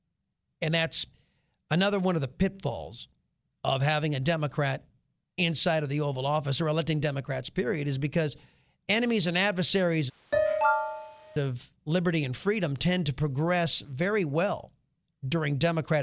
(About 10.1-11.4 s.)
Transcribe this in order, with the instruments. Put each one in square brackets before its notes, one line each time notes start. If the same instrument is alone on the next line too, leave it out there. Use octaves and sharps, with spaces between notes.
[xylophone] D5 [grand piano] D#5
[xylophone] A5 D6 F6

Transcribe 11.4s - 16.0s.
of liberty and freedom tend to progress very well during Democrat